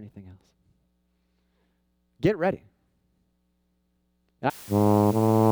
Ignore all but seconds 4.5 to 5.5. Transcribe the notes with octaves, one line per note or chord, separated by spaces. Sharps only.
G#2
A2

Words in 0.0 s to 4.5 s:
anything else. Get ready. And